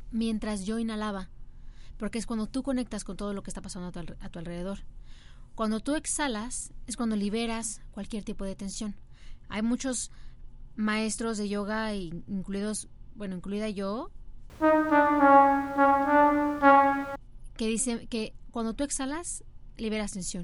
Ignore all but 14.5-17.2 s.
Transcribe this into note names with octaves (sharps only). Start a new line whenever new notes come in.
D#4
D4
C#4
C#4
D4
C#4